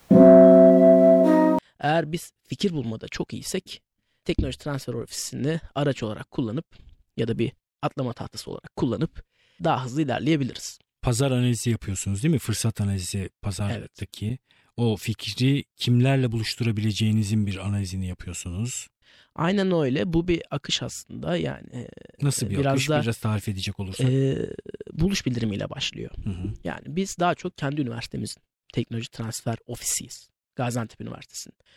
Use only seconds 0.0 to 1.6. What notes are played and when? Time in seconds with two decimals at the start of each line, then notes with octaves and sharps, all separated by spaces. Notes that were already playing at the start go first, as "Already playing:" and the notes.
0.11 F#3 C4 E5
1.23 D#4